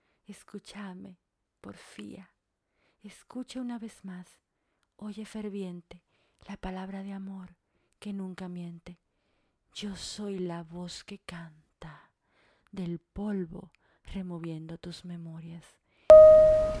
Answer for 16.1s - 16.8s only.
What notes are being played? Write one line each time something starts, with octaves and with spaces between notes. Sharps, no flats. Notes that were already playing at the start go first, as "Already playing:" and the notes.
Already playing: D#5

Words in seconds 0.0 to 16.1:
Escúchame, porfía. Escucha una vez más. Oye ferviente la palabra de amor que nunca miente. Yo soy la voz que canta del polvo removiendo tus memorias.